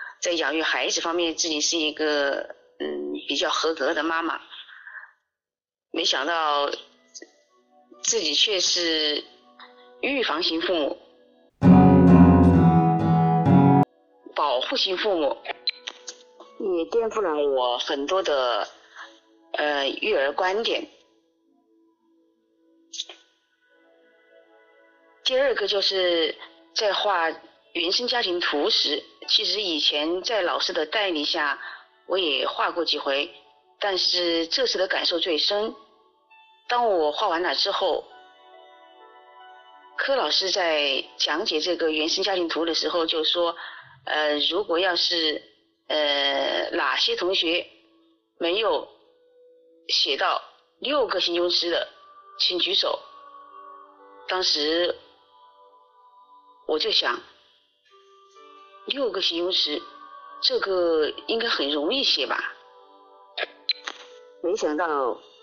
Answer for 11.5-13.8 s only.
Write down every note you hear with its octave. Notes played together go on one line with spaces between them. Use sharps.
F2 C#3 F#3 B3
F2 C#3 F#3 B3
E3 G#3 B3
E3 G#3 B3
C#3 F#3 B3